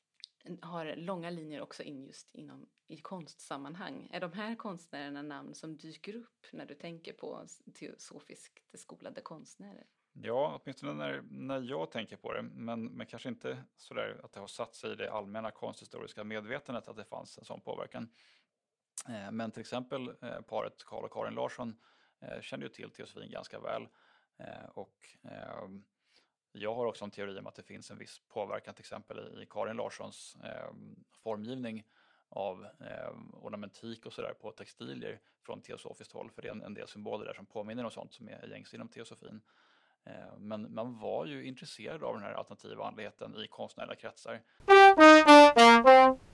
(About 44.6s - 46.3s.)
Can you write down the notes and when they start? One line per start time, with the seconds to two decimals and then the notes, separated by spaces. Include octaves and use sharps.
44.69 G4
44.99 D#4
45.27 D4
45.57 A#3
45.85 C4